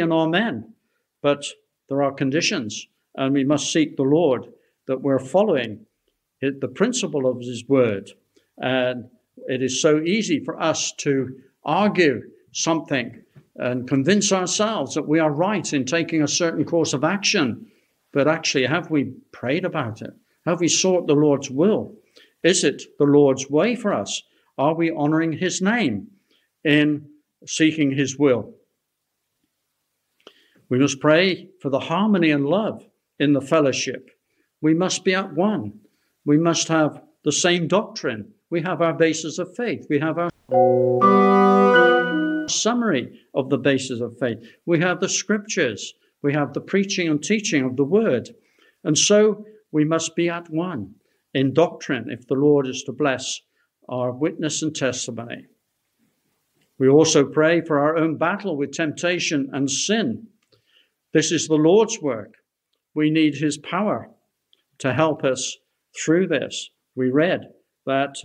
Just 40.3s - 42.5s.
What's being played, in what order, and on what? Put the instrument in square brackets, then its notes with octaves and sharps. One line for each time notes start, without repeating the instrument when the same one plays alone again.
[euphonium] B2 [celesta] C5 F#5
[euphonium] G3 [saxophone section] B3 [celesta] D6
[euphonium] F3 [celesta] F#6 F#7
[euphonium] D#4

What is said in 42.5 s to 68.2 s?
summary of the basis of faith. We have the scriptures. We have the preaching and teaching of the word. And so we must be at one in doctrine if the Lord is to bless our witness and testimony. We also pray for our own battle with temptation and sin. This is the Lord's work. We need his power to help us through this. We read that